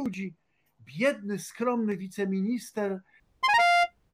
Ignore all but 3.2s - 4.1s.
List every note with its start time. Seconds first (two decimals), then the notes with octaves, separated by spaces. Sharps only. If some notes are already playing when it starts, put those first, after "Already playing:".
3.43 C6
3.49 G#5
3.54 A#5
3.59 F5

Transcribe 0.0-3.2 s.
ludzi. Biedny, skromny wiceminister.